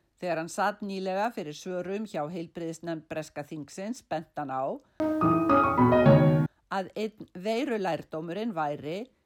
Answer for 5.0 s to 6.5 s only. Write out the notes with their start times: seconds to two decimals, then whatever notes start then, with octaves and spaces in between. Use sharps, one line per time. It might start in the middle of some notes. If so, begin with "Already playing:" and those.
Already playing: D#4
5.21 E3 D#6
5.49 C#4 D#6
5.63 C#6
5.78 B2 B5
5.92 D#5
6.06 D#3 C#5